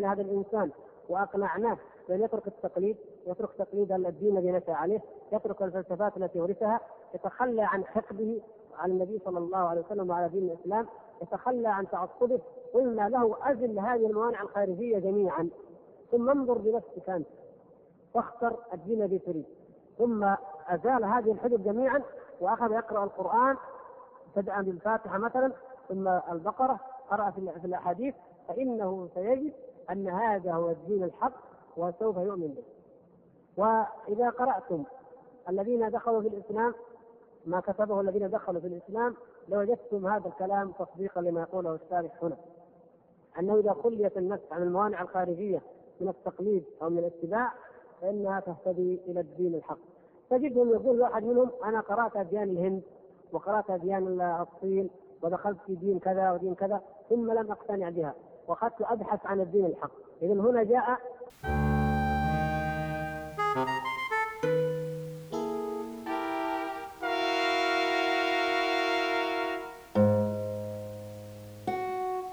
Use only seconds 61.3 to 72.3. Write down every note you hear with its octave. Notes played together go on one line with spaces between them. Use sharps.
D2 G5
D#3
G#4
C3
A#5
C6
C6
A4
D#3 B4
A#3 E4 G#4 A4
E4 G4 A#4 A5
E4 F#4 A#4 F5
G#2
F#4